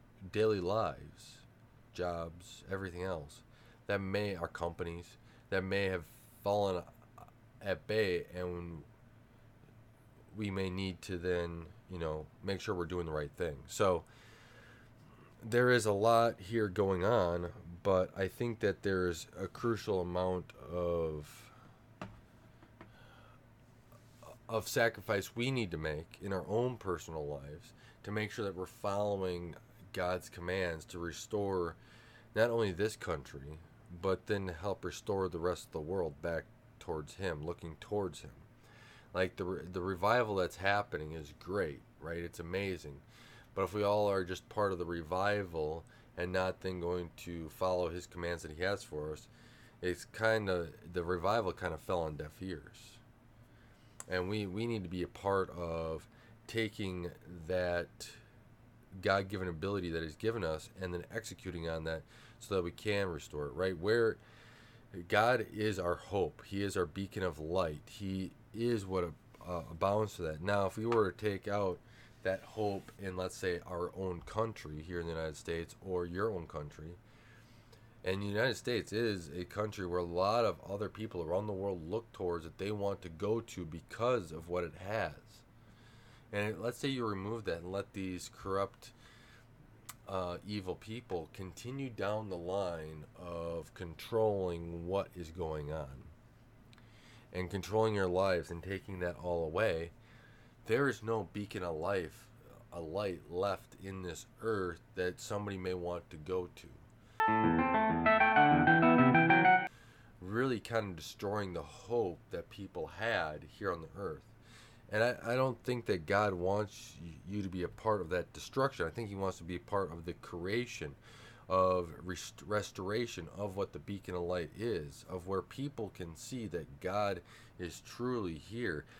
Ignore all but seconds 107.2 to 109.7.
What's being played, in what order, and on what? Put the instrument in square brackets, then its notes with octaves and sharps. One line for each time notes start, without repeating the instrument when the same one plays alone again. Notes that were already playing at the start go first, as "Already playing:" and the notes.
Already playing: [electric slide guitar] A4
A2
E2
C4
A3
E2
A3 E5
A3 G5
D3 F#5
E2
E3 G5
B3 E5
C3 E5
E3 G5
F#3 G5
F#5